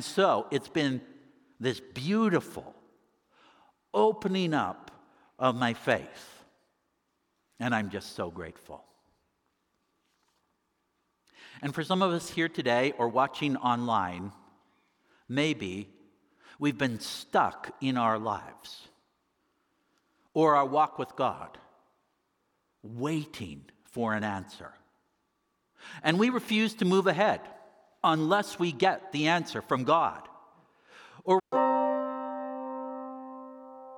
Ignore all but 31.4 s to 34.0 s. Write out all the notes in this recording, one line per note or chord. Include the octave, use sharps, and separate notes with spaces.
C4 C5 D5 A#5